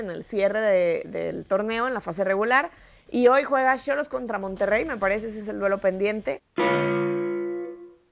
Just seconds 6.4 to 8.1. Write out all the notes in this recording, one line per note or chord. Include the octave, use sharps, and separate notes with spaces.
F4 B4 C#5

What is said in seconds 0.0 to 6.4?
en el cierre de- del torneo, en la fase regular. Y hoy juega Cholos contra Monterrey, me parece ese es el duelo pendiente.